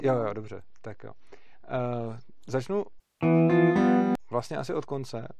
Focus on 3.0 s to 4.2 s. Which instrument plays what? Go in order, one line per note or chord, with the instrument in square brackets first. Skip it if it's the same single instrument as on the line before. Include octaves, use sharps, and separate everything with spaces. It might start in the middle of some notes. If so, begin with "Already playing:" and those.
[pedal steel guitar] E3 [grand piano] B3
[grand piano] F3 [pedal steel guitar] F4
[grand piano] G3 [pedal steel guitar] B3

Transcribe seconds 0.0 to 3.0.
Jo, jo, dobře, tak jo. Uh, začnu